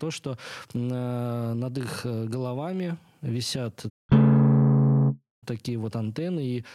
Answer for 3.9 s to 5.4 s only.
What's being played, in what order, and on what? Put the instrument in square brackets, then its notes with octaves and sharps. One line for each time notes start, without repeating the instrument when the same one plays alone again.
[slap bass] C#3 A3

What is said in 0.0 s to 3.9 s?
то, что э, над их э, головами висят